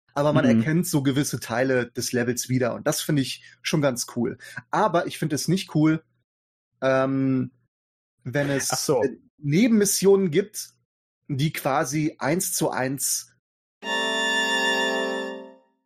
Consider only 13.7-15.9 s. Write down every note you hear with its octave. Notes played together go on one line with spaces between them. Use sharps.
G3 A3 C4 A#5 A6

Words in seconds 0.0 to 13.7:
Aber man mhm. erkennt so gewisse Teile des Levels wieder und das finde ich schon ganz cool. Aber ich finde es nicht cool, ähm, wenn es so. Nebenmissionen gibt, die quasi eins zu eins